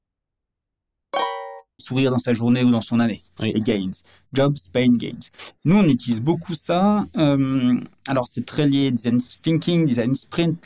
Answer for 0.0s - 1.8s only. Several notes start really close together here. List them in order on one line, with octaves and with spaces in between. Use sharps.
C#5 G5 A#4 B5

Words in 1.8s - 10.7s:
sourire dans sa journée ou dans son année, les gains, jobs, pain, gains. Nous, on utilise beaucoup ça. Euh, alors, c'est très lié design thinking, design sprint.